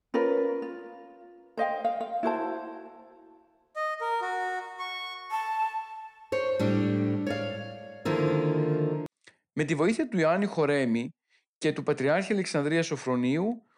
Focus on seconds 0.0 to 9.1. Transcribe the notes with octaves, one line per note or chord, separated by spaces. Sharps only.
C#4 F4 A#4 B4
F4
C5 D#5 F5 G5
F5
F5
E4 F#4 C5 A5
D#5
A#4
F#4
C#6
A5
C5 C#5
A2 G3 D4
C#5 D5 F5
D3 D#3 F3 A#3 E4